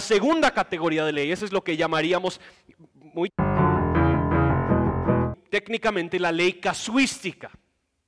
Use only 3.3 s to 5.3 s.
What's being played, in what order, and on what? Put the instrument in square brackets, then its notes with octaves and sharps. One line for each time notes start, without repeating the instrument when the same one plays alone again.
[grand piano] G1
F#2 D3 F3
E1
E2 C#3
E1
E2 C#3
F1
E2 B2 G#3
F1
E2 B2 G#3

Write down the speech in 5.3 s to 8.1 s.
técnicamente la ley casuística.